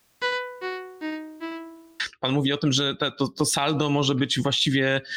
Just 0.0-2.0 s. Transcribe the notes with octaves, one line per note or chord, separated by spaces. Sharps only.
B4
F#4
D#4
E4